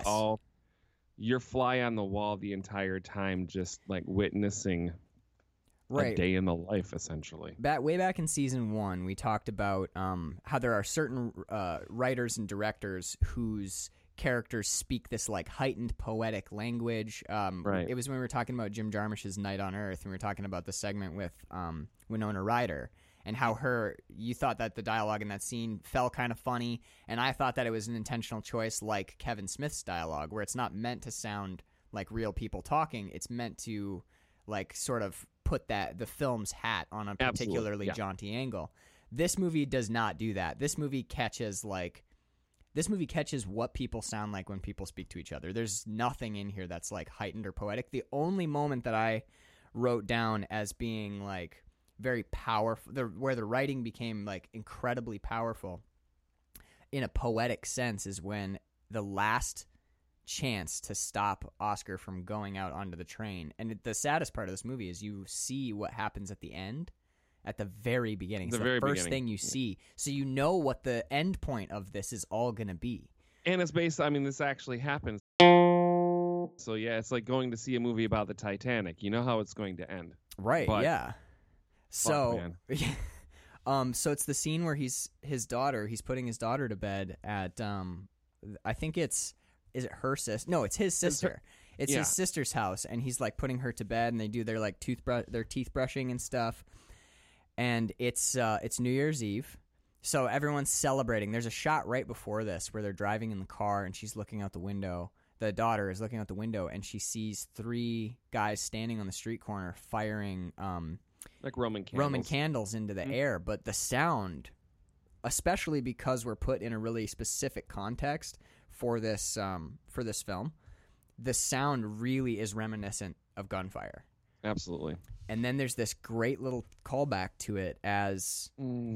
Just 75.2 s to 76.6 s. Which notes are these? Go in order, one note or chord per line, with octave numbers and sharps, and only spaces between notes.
F3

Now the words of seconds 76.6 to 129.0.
So yeah, it's like going to see a movie about the Titanic. You know how it's going to end. Right. But- yeah. So, um, so it's the scene where he's his daughter. He's putting his daughter to bed at um, I think it's is it her sister? No, it's his sister. It's yeah. his sister's house, and he's like putting her to bed, and they do their like toothbrush, their teeth brushing and stuff. And it's uh, it's New Year's Eve, so everyone's celebrating. There's a shot right before this where they're driving in the car, and she's looking out the window. The daughter is looking out the window, and she sees three guys standing on the street corner firing um, Like Roman candles. Roman candles into the air, but the sound, especially because we're put in a really specific context for this um, for this film, the sound really is reminiscent of gunfire. Absolutely. And then there's this great little callback to it as Mm.